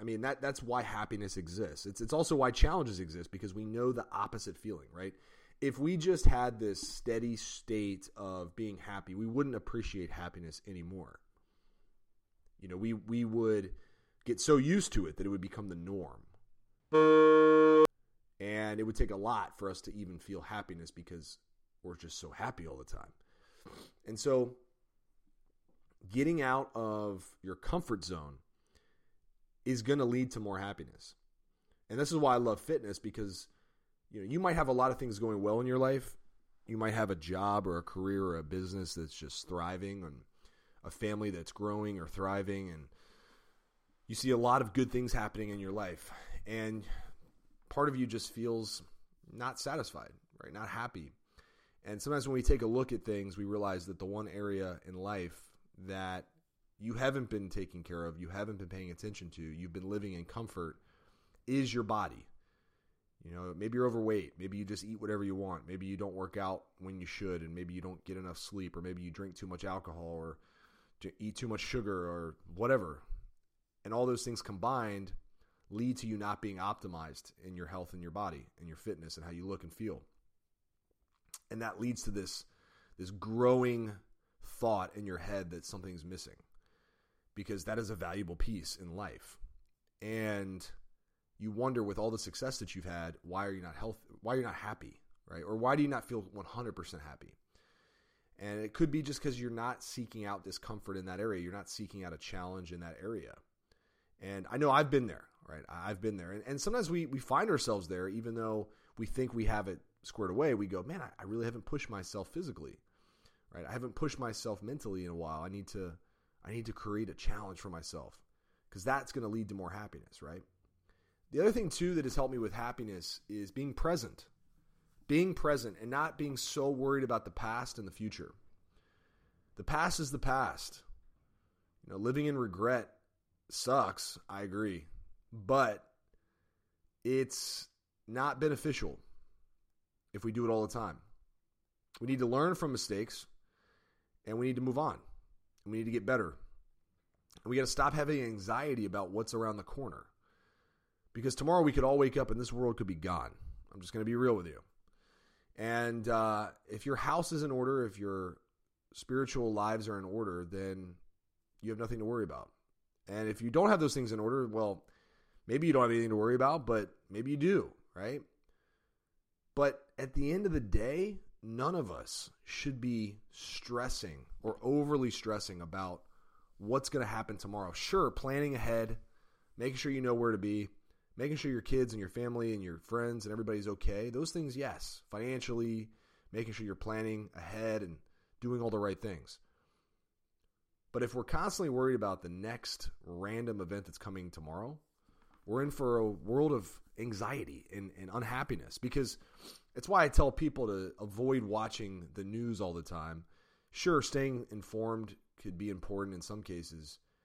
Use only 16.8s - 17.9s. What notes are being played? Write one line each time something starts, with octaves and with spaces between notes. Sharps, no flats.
D#3